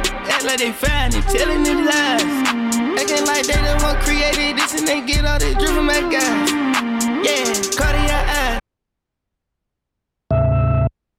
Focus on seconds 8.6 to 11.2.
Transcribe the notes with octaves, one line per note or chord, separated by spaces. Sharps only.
D2 G#2 C3 E5